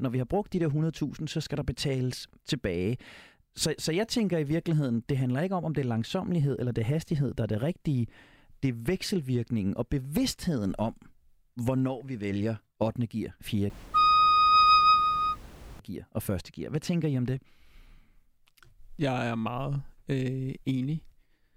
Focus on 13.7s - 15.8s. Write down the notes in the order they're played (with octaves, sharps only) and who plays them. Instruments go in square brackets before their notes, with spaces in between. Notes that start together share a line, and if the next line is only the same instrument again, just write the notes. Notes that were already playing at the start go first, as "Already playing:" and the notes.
[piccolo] D#6